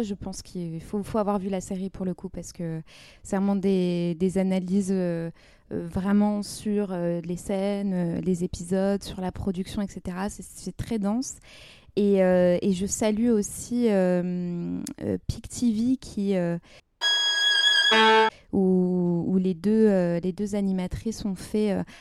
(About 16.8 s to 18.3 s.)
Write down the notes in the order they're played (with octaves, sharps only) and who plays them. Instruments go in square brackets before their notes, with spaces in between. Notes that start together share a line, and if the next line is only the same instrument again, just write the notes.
[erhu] G#6
[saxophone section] A3